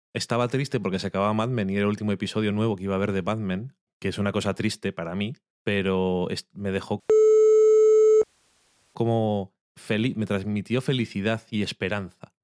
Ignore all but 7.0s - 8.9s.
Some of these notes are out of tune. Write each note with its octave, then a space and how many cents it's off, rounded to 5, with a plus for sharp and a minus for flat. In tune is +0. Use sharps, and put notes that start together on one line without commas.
A4 -25